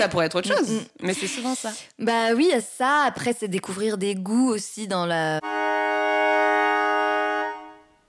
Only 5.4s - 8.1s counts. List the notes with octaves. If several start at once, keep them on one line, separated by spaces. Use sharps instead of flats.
D#4 G#4 D#5 F#5 A#5 C#6